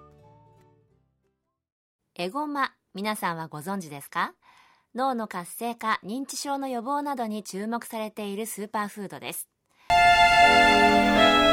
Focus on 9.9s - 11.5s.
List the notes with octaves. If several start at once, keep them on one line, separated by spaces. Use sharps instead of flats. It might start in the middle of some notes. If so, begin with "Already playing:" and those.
Already playing: F5 A5
G#3 B3 D4
E5 G#5